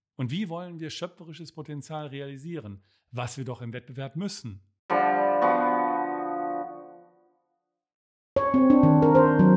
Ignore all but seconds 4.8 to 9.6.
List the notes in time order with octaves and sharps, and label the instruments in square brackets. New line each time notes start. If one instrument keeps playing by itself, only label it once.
[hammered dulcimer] D3 F3 G3
F3 B3 F#4
[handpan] C#5
C4
D4
D#3
A#4
C5
F#3